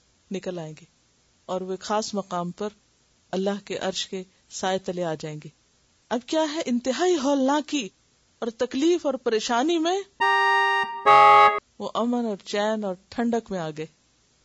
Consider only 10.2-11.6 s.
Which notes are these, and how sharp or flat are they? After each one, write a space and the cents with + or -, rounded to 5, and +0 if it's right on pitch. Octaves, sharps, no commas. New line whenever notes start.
G4 +10 A#5 +0
G#4 +0 C#5 +0 E5 -40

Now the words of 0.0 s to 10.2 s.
نکل آئیں گے اور وہ ایک خاص مقام پر اللہ کے عرش کے سائے تلے آ جائیں گے۔ اب کیا ہے انتہائی ہولناکی اور تکلیف اور پریشانی میں